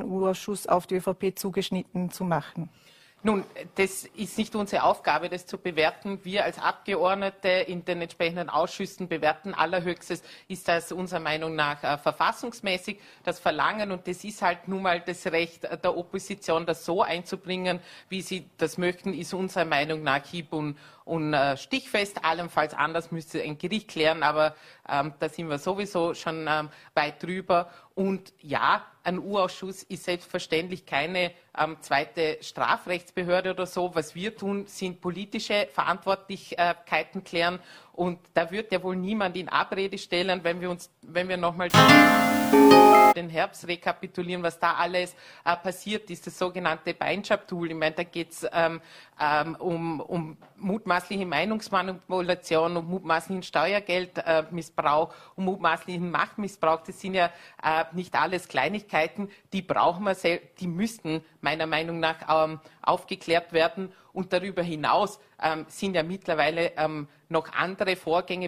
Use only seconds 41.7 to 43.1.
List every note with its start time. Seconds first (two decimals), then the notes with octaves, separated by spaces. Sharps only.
41.74 G#3 A3 C4
41.88 D4 F5
42.53 C#4 G#4 A5
42.71 F#4 C5 D#5 G#5
42.91 E5 E6 C7